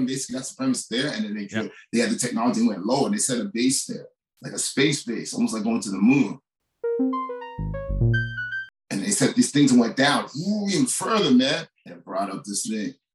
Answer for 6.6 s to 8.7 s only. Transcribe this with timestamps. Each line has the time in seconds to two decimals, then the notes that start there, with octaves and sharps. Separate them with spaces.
6.84 A#4
6.99 C4
7.13 C6
7.29 B4
7.41 A#5
7.58 G#1
7.74 C#5
7.88 G1
8.01 A#2
8.13 G6
8.37 F#6
8.51 G6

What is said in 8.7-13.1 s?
And they set these things and went down even further, man, and brought up this thing.